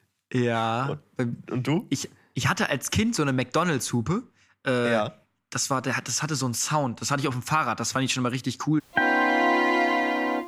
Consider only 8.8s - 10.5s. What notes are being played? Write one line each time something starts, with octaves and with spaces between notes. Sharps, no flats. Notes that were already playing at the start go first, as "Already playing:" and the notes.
B3 C#4 D#4 F4 G5 B5